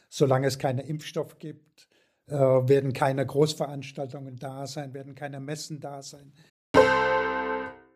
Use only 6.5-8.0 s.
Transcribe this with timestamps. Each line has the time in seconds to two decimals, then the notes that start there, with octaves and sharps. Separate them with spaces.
6.74 C2 A4 C5